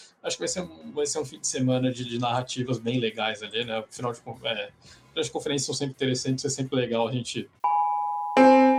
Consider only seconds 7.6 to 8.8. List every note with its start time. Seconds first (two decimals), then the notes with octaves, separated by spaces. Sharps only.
7.64 G#5 B5
8.37 C4 G#5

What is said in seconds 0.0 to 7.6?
acho que vai ser um, vai ser um fim de semana de, de narrativas bem legais ali, né? Final de, é, as conferências são sempre interessantes, é sempre legal a gente